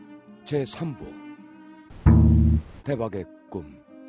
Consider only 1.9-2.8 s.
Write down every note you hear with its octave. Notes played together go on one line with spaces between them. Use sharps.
D#2 A2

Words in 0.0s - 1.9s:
제3부.